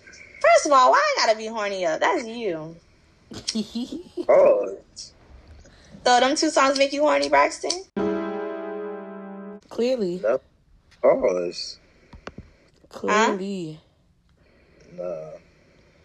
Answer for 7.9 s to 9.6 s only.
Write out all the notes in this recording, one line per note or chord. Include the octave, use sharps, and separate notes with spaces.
G3 G#3 E4 G#4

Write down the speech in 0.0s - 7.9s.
First of all, why I gotta be horny up? That's you. Oh, So them two songs make you horny, Braxton?